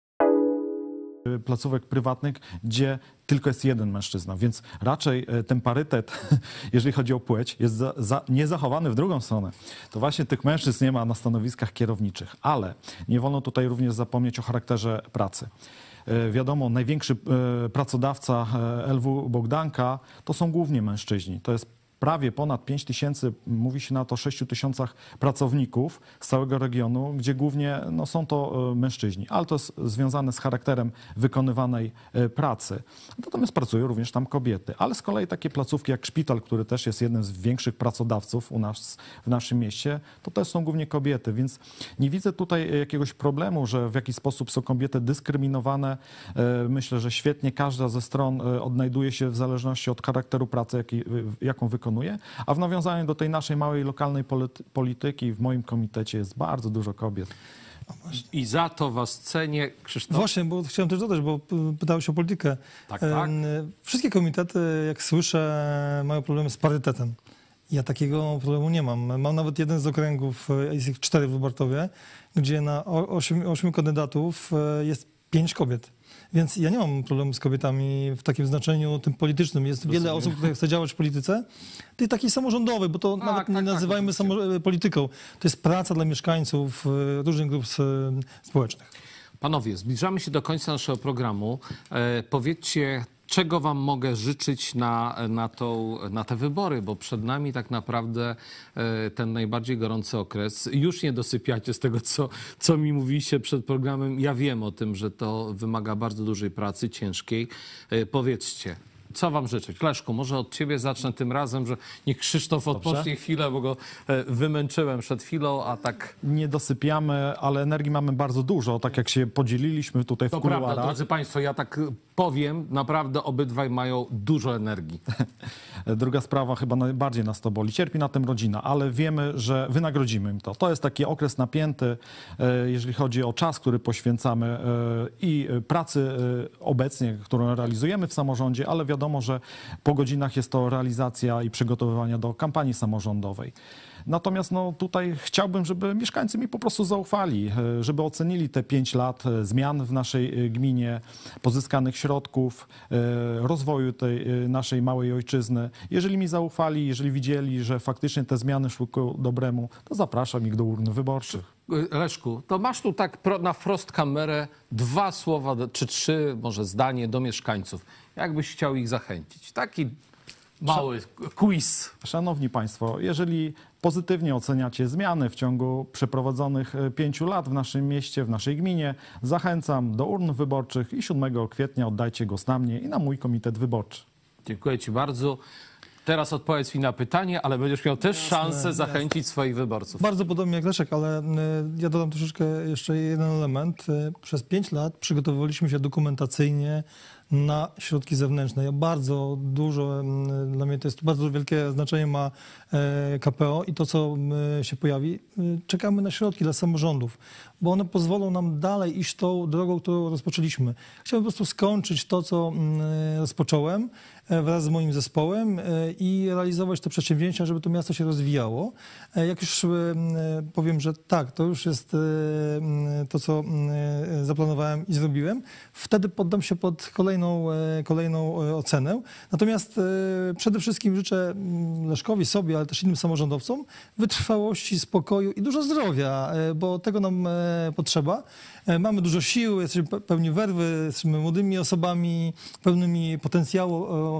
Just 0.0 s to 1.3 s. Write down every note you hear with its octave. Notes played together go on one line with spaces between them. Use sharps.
D4 E4 G#4 B4